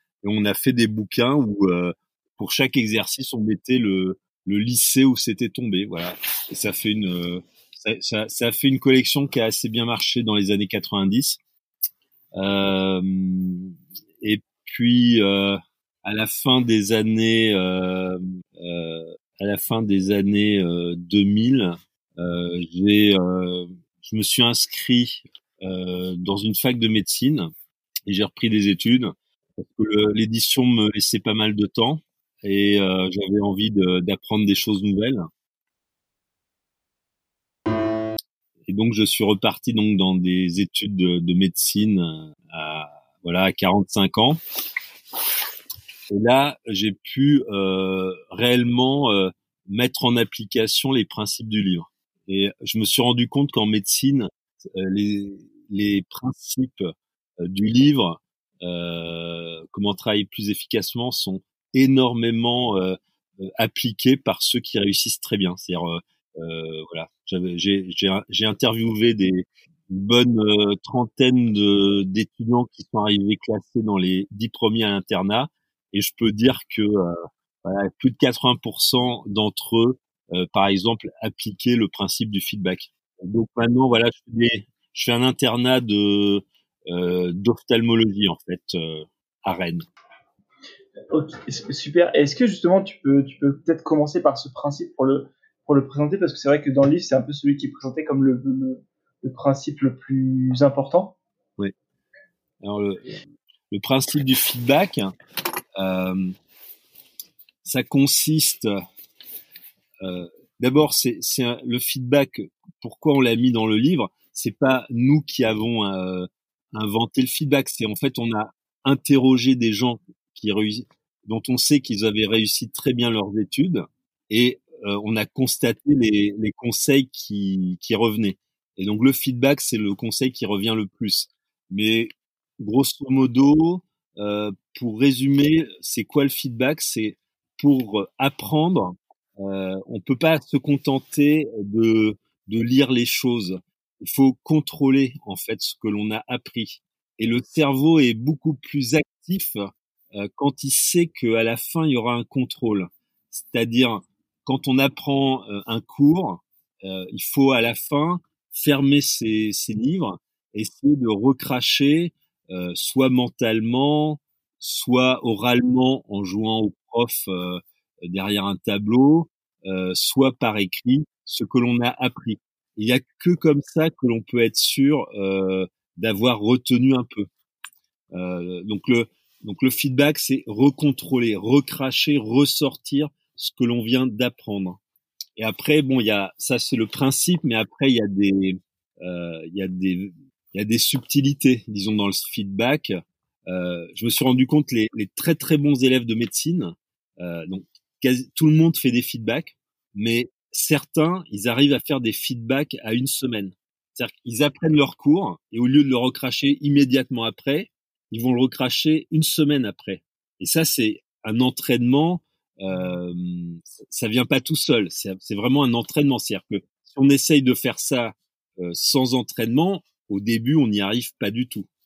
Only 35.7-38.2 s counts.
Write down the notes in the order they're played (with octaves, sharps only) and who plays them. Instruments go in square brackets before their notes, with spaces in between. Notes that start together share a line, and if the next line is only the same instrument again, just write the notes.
[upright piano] A2